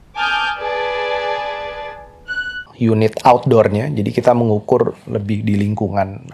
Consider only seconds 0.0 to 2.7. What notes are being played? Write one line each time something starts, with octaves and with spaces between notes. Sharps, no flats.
G#5 A5 D6 D#6 F6 G6
G#4 B4 D5 A5
F#6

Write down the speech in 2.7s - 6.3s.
unit outdoornya. Jadi kita mengukur lebih di lingkungan